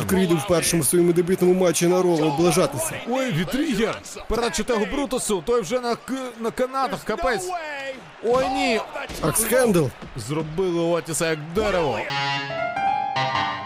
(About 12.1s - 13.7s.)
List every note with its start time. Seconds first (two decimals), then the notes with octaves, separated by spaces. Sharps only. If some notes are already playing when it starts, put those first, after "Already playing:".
Already playing: C#3
12.50 E5
12.58 F5
12.76 G5
12.87 G#5
13.16 C3 A#5
13.35 G2 C6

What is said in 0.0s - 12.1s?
Кріду в першому своєму дебютному матчі на Raw облажатися. Ой, V-Trigger! Передача того Брутусу, той вже на, к... на канатах, капець. Ой, ні! Ax handle. Зробили Отіса як дерево.